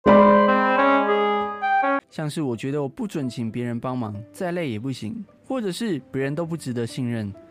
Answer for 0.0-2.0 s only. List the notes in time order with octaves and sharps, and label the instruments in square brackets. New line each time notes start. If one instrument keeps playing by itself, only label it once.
[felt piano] G#3 D5 B5 [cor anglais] C5
[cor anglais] C4
C#4
G#4
G5
C#4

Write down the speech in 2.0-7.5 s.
像是我觉得我不准请别人帮忙，再累也不行，或者是别人都不值得信任，